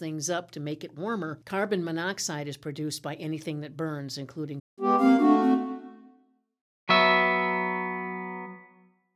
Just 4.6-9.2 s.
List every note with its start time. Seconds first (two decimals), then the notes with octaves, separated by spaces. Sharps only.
4.80 G#3 B3 G4
4.99 A#3 C4 F5
5.19 A3 D4 F#4
5.42 C4
6.89 F#3 B3 E5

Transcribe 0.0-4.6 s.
things up to make it warmer, carbon monoxide is produced by anything that burns, including